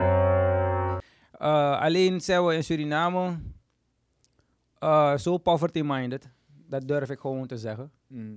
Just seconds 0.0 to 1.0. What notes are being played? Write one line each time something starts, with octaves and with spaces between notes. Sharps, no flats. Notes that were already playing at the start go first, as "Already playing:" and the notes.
Already playing: F#2 C4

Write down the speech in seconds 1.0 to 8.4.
Eh, alleen zijn we in Suriname eh, zo poverty-minded. Dat durf ik gewoon te zeggen.